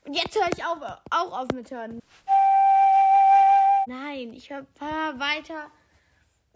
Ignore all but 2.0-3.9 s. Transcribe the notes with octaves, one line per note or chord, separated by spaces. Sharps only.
G5